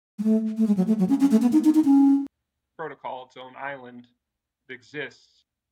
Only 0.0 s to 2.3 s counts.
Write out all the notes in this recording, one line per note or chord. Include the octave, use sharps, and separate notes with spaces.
G#3
A3
A3
G#3
F#3
A3
F#3
C#4
C#4
A3
B3
D#4
D#4
D#4
C#4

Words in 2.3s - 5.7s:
protocol, its own island that exists,